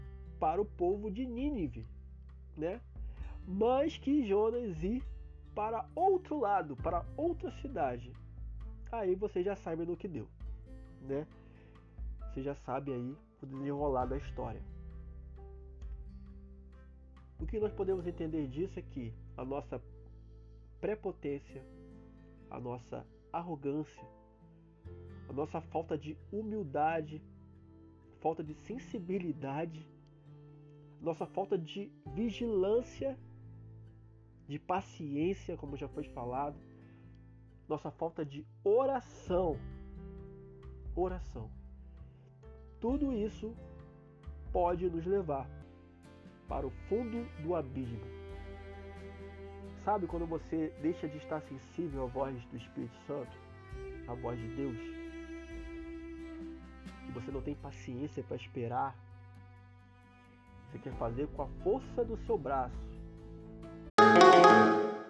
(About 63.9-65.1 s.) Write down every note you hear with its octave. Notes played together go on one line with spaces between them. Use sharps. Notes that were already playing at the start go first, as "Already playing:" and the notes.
A2 G#4
F3
F#4
F3
G#4
A2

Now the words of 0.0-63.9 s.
para o povo de Nínive, né? Mas que Jonas ir para outro lado, para outra cidade. Aí você já sabe no que deu, né? Você já sabe aí o desenrolar da história. O que nós podemos entender disso é que a nossa prepotência, a nossa arrogância, a nossa falta de humildade, falta de sensibilidade, nossa falta de vigilância, de paciência, como já foi falado, nossa falta de oração. Oração. Tudo isso pode nos levar para o fundo do abismo. Sabe quando você deixa de estar sensível à voz do Espírito Santo, à voz de Deus? E você não tem paciência para esperar. Você quer fazer com a força do seu braço.